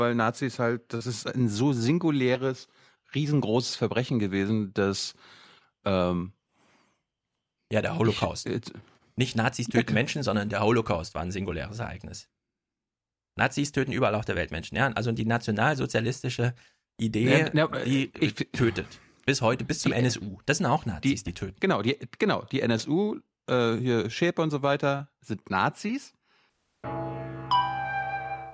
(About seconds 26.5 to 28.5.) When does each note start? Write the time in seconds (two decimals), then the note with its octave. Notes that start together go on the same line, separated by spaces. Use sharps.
26.84 C2 F#2 A2
27.51 G5 B5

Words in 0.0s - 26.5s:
weil Nazis halt, das ist ein so singuläres, riesengroßes Verbrechen gewesen, dass ähm, ja der Holocaust. Ich, Nicht Nazis töten Menschen, sondern der Holocaust war ein singuläres Ereignis. Nazis töten überall auf der Welt Menschen, ja. Also die nationalsozialistische Idee, ja, ja, die ich, tötet. Bis heute, bis zum die, NSU. Das sind auch Nazis, die, die töten. Genau, die, genau, die NSU äh, hier Schäper und so weiter sind Nazis,